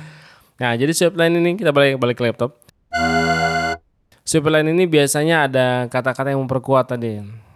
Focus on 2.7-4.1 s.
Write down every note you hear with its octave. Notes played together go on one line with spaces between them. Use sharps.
E2 F5 F#6